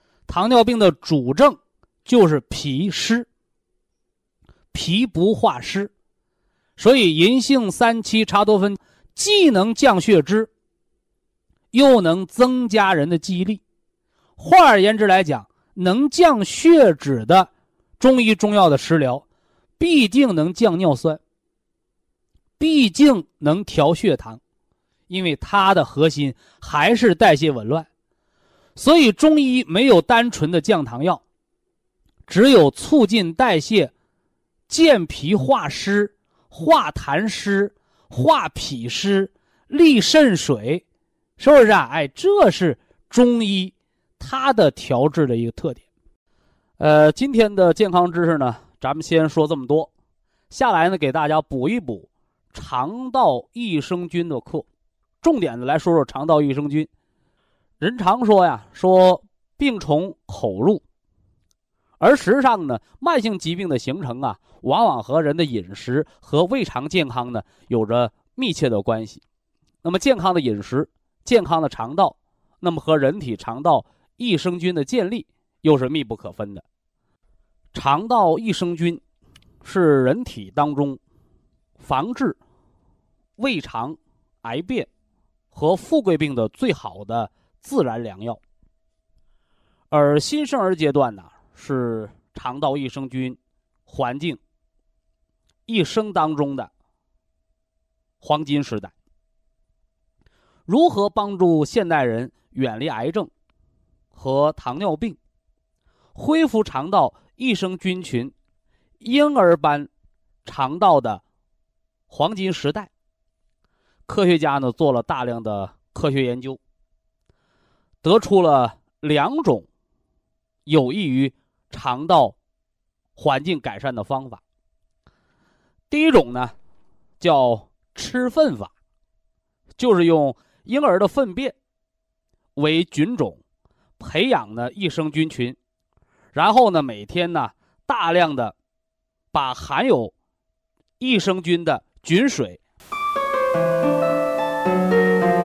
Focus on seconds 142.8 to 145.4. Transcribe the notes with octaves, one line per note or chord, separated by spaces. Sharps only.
D6
C#5
C5
E3
D4
E5
A5
F#3
A#4
F3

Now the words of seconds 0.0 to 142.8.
糖尿病的主症就是脾湿，脾不化湿，所以银杏三七茶多酚既能降血脂，又能增加人的记忆力。换而言之来讲。能降血脂的中医中药的食疗，必定能降尿酸，毕竟能调血糖，因为它的核心还是代谢紊乱，所以中医没有单纯的降糖药，只有促进代谢、健脾化湿、化痰湿、化脾湿、利肾水，是不是啊？哎，这是中医。它的调制的一个特点，呃，今天的健康知识呢，咱们先说这么多。下来呢，给大家补一补肠道益生菌的课，重点的来说说肠道益生菌。人常说呀，说病从口入，而实际上呢，慢性疾病的形成啊，往往和人的饮食和胃肠健康呢有着密切的关系。那么，健康的饮食、健康的肠道，那么和人体肠道。益生菌的建立又是密不可分的。肠道益生菌是人体当中防治胃肠癌变和富贵病的最好的自然良药。而新生儿阶段呢，是肠道益生菌环境一生当中的黄金时代。如何帮助现代人远离癌症？和糖尿病，恢复肠道益生菌群，婴儿般肠道的黄金时代。科学家呢做了大量的科学研究，得出了两种有益于肠道环境改善的方法。第一种呢叫吃粪法，就是用婴儿的粪便为菌种。培养呢益生菌群，然后呢每天呢大量的把含有益生菌的菌水